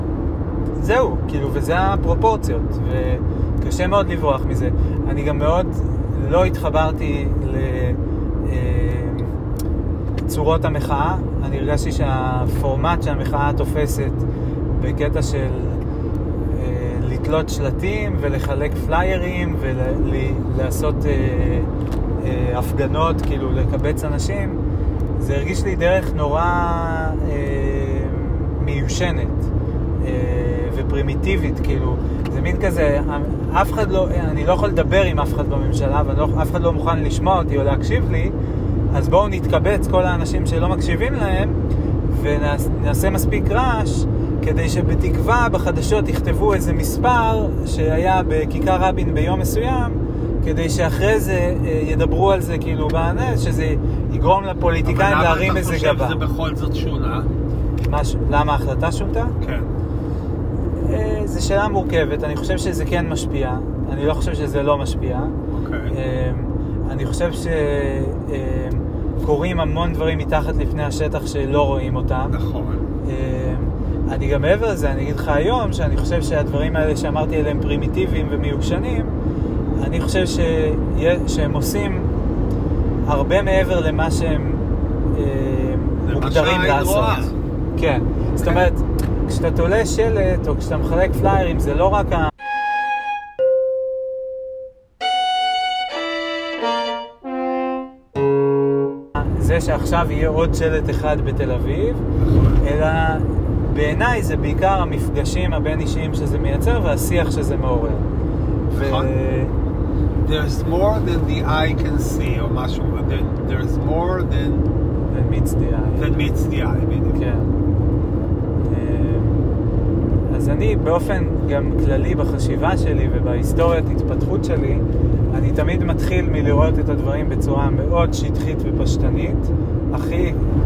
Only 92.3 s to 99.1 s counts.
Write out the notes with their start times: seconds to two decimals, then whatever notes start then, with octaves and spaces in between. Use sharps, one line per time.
92.41 G#5
93.39 C5
95.01 F#5
95.90 E4 D5
96.60 A#3 D5
97.24 C4 F4
98.15 C#3 C#4 A#4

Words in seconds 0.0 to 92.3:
זהו, כאילו, וזה הפרופורציות, וקשה מאוד לברוח מזה. אני גם מאוד לא התחברתי לצורות המחאה, אני הרגשתי שהפורמט שהמחאה תופסת בקטע של אה, לתלות שלטים ולחלק פליירים ולעשות אה, אה, הפגנות, כאילו לקבץ אנשים, זה הרגיש לי דרך נורא אה, מיושנת אה, ופרימיטיבית, כאילו, זה מין כזה, אף אחד לא, אני לא יכול לדבר עם אף אחד בממשלה, ואף אחד לא מוכן לשמוע אותי או להקשיב לי, אז בואו נתקבץ כל האנשים שלא מקשיבים להם, ונעשה מספיק רעש כדי שבתקווה בחדשות יכתבו איזה מספר שהיה בכיכר רבין ביום מסוים, כדי שאחרי זה אה, ידברו על זה כאילו בענה, שזה יגרום לפוליטיקאים להרים איזה גבה. אבל למה אתה חושב שזה בכל זאת שונה? מש... למה ההחלטה שונתה? כן. אה, זו שאלה מורכבת, אני חושב שזה כן משפיע, אני לא חושב שזה לא משפיע. אוקיי. אני חושב שקורים המון דברים מתחת לפני השטח שלא רואים אותם. נכון. אני גם מעבר לזה, אני אגיד לך היום, שאני חושב שהדברים האלה שאמרתי עליהם פרימיטיביים ומיושנים, אני חושב ש... שהם עושים הרבה מעבר למה שהם אה, מוגדרים לעשות. רואה. כן. זאת אומרת, כשאתה תולה שלט או כשאתה מחלק פליירים, זה לא רק